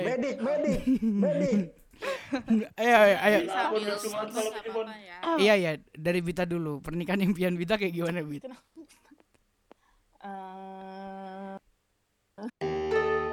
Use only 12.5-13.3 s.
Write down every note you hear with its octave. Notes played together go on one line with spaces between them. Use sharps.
D#2
A4 D#5